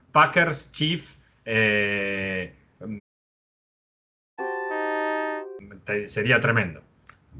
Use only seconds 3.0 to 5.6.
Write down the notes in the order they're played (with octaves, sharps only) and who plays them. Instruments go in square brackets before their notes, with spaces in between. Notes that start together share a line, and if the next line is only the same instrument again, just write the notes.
[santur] F#4 G4 C5 [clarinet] A5
[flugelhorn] D#4